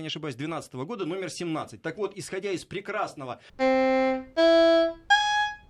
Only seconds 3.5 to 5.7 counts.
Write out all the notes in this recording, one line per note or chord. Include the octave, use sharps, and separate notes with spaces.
C4
E4
G#5